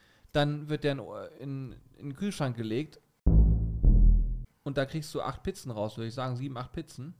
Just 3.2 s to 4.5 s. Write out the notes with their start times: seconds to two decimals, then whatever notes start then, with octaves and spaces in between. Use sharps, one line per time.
3.26 A1
3.83 E1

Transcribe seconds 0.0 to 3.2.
Dann wird der in, in, in den Kühlschrank gelegt